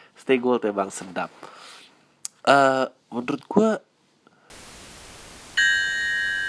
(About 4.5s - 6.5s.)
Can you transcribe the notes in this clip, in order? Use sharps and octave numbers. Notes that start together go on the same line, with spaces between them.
G6 G#6 A#6 F#7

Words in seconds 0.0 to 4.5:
Stay gold ya bang. Sedap. Eh Menurut gue